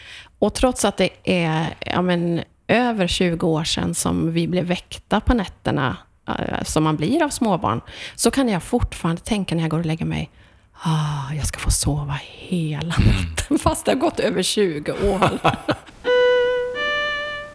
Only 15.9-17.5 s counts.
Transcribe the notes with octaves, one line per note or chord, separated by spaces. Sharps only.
B4
D5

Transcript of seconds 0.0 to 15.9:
Och trots att det är ja, men, över 20 år sedan som vi blev väckta på nätterna, eh, som man blir av småbarn, så kan jag fortfarande tänka när jag går och lägger mig, ah, jag ska få sova hela mm. natten, fast det har gått över 20 år.